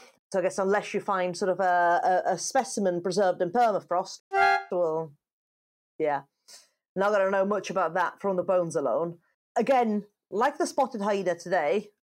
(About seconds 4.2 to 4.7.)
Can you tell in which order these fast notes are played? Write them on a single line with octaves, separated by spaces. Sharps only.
G4 F5 G#5